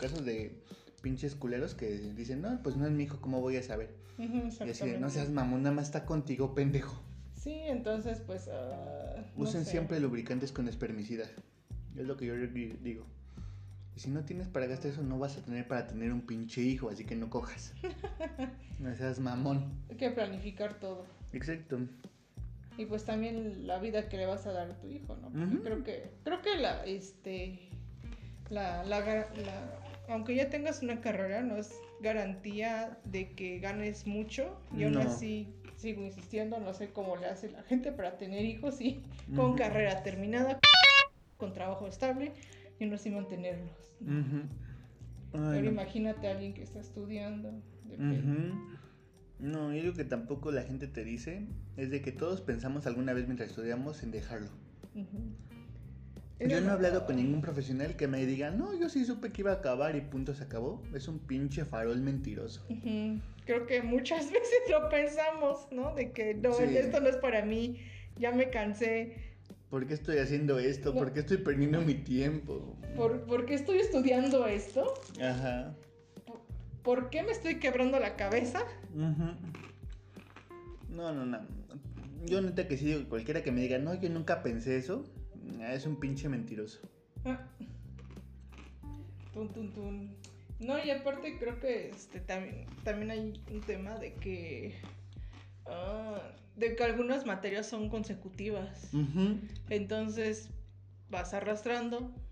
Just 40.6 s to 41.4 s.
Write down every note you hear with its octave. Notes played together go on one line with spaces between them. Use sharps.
D5
F#5
C#5